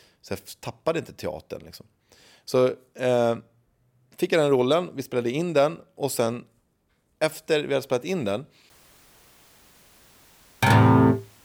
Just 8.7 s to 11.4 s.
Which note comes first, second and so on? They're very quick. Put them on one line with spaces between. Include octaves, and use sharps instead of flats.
C3 A2 E2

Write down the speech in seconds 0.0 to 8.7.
Så jag tappade inte teatern liksom. Så eh, fick jag den rollen, vi spelade in den och sen efter vi hade spelat in den,